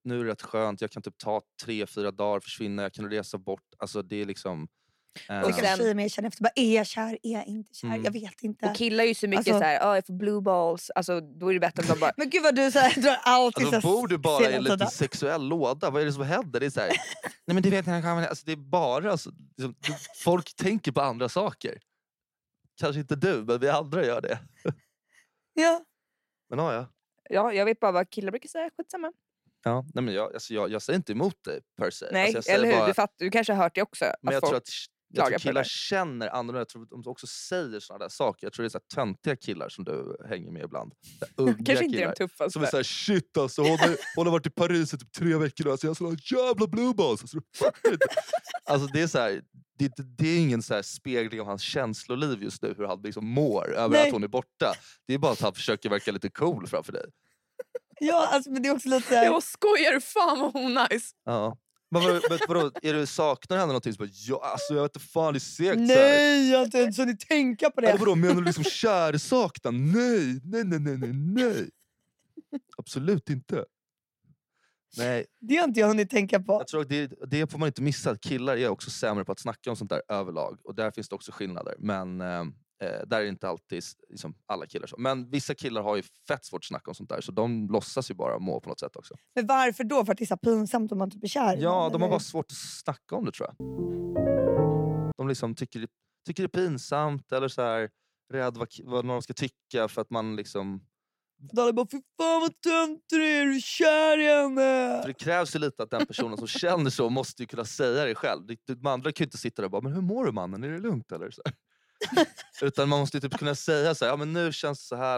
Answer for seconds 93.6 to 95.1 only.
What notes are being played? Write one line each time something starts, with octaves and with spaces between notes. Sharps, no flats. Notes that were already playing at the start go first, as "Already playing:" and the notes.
Already playing: C2 A4
F3
A1 D#5
C#5
C5
A#4
D#3 A4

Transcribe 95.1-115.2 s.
De liksom tycker, det- tycker det är pinsamt eller så här, rädd vad, vad någon ska tycka för att man liksom Alla bara fy fan vad töntig du är, är du kär i henne? För det krävs ju lite att den personen som känner så måste ju kunna säga det själv. Det- De andra kan ju inte sitta där och bara “men hur mår du mannen, är det lugnt eller?” så här. Utan man måste typ kunna säga så här, “ja men nu känns det så här,